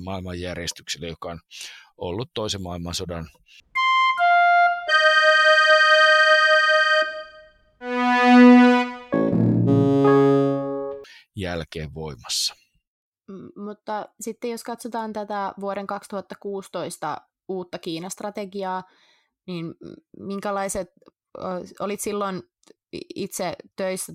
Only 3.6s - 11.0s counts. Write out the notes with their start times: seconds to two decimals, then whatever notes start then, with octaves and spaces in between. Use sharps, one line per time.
3.76 C6
4.18 F5
4.88 D#5 G6
7.80 B3
8.45 B4
9.12 A1 C#5
9.32 D1 A#1 A2
9.66 C#3
10.05 G#4 C#5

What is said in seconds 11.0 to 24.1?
jälkeen voimassa. Mutta sitten jos katsotaan tätä vuoden 2016 uutta Kiina-strategiaa, niin minkälaiset, olit silloin itse töissä